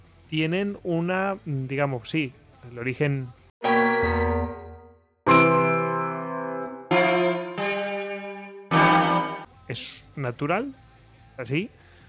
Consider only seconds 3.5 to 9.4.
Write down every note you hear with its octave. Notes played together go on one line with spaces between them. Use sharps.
B2 A#3 A#4 C#5 G5 B6
E2
C3 E3 C6 E6 D7
F3 E4 F4
G3
E2 D#3 G3